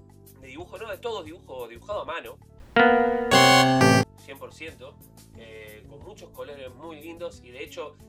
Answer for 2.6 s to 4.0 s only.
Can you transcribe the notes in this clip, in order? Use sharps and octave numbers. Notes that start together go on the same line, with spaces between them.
A#3 B3
C3 C4 C#5 F#5 C6
A1 G4